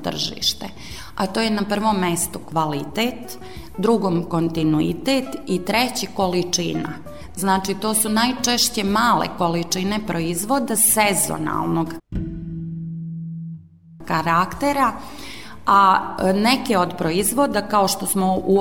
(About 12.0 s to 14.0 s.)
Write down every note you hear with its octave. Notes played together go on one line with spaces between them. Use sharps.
F#2 E3